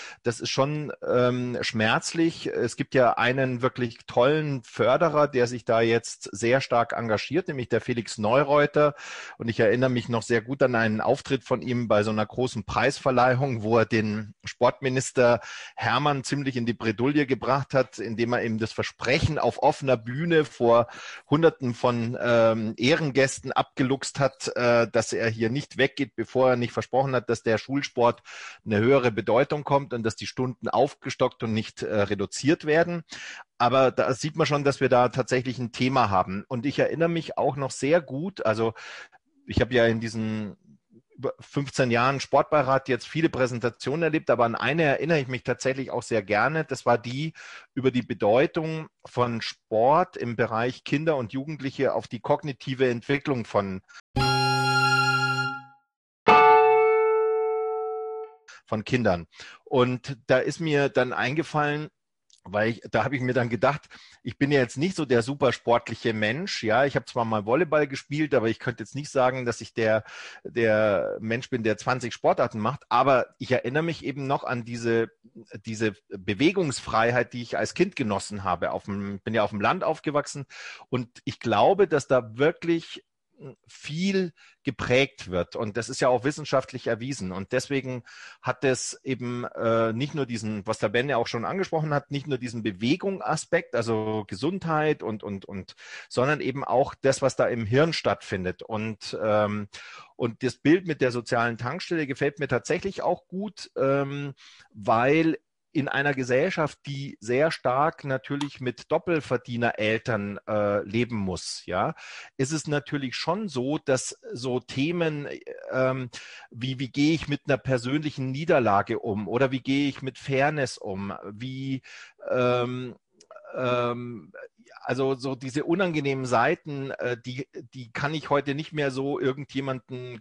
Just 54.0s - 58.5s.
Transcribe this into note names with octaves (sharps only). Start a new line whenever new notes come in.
C3 G#5 F6
A4 F#5 A5 D6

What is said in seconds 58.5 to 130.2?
von Kindern. Und da ist mir dann eingefallen, weil ich, da habe ich mir dann gedacht, ich bin ja jetzt nicht so der super sportliche Mensch. Ja, ich habe zwar mal Volleyball gespielt, aber ich könnte jetzt nicht sagen, dass ich der, der Mensch bin, der 20 Sportarten macht. Aber ich erinnere mich eben noch an diese, diese Bewegungsfreiheit, die ich als Kind genossen habe. Auf dem, bin ja auf dem Land aufgewachsen. Und ich glaube, dass da wirklich viel geprägt wird. Und das ist ja auch wissenschaftlich erwiesen. Und deswegen hat es eben äh, nicht nur diesen, was der Ben ja auch schon angesprochen hat, nicht nur diesen Bewegungsaspekt, also Gesundheit und, und, und, sondern eben auch das, was da im Hirn stattfindet. Und, ähm, und das Bild mit der sozialen Tankstelle gefällt mir tatsächlich auch gut, ähm, weil in einer Gesellschaft, die sehr stark natürlich mit Doppelverdienereltern äh, leben muss, ja, ist es natürlich schon so, dass so Themen ähm, wie wie gehe ich mit einer persönlichen Niederlage um oder wie gehe ich mit Fairness um, wie ähm, ähm, also so diese unangenehmen Seiten, äh, die, die kann ich heute nicht mehr so irgendjemanden